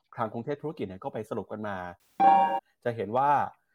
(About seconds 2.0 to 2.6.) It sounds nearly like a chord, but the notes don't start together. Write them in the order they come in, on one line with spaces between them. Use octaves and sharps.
G5 C#5 A#5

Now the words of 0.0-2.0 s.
ทางกรุงเทพธุรกิจเนี่ยก็ไปสรุปกันมา